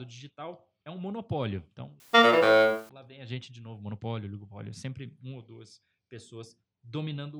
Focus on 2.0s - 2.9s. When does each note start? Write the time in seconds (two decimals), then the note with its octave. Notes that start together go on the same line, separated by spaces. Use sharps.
2.14 A#3
2.23 A#2
2.33 E3
2.42 A2